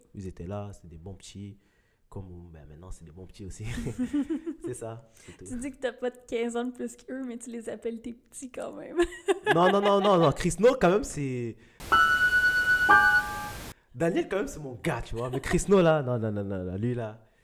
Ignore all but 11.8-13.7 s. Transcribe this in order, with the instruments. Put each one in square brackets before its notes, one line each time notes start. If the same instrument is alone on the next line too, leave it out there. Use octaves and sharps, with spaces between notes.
[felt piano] E6 [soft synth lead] F#6
[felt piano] G#5 D6 G6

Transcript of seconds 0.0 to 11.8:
Ils étaient là, c'était des bons petits. Comme ben, maintenant, c'est des bons petits aussi. c'est ça. tout. Tu dis que t'as pas de 15 ans de plus qu'eux, mais tu les appelles tes petits quand même. Non, non, non, non, non. Chris No, quand même, c'est.